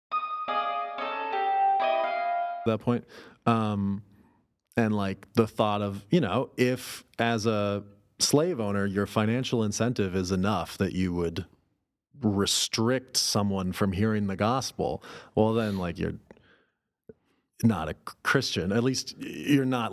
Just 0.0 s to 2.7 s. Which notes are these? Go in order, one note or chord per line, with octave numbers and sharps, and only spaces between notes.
D#6
G#4 D5 D#5 F5
C#4 D#4 A4
G4
E4 D5 D#5
F5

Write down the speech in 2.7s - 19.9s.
that point. Um, and like the thought of you know if as a slave owner your financial incentive is enough that you would restrict someone from hearing the gospel well then like you're not a christian at least you're not